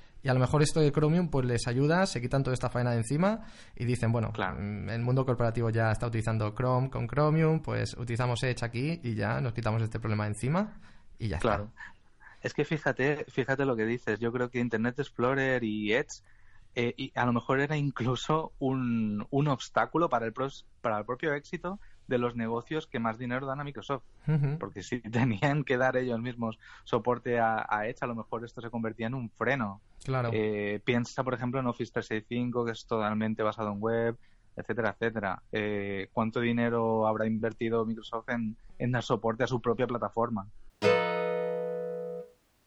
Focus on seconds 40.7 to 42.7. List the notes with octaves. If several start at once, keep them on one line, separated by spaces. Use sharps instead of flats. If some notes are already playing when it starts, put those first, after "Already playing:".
F3 A4 B4 D#5 A#5